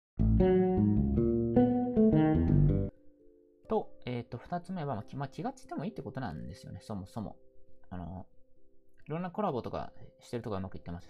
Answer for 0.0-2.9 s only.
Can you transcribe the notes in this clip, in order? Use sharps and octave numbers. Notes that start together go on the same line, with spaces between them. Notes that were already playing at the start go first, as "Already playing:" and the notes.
A1
F#3
G#2
C#2
A#2
B3
A3
D#3
E2
G1
G2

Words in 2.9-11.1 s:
と、えっ、ー、と、二つ目は、まあ、気がついてもいいってことなんですよね、そもそも。あの、いろんなコラボとかしてるとかうまくいってます。